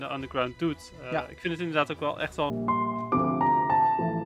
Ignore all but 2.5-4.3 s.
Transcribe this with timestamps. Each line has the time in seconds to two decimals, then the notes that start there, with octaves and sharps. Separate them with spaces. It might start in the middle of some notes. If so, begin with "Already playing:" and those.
Already playing: A#1 A#2 G3
2.68 C6
3.12 D2 C3 F3 C4 D6
3.41 A#5
3.70 A5
3.99 A1 A2 F3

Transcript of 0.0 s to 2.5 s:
de Underground doet. Eh, Ja. Ik vind het inderdaad ook wel echt wel